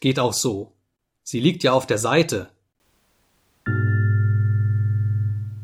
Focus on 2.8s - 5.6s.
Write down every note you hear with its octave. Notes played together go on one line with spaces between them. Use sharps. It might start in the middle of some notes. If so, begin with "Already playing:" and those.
G#2 B2 F6 A6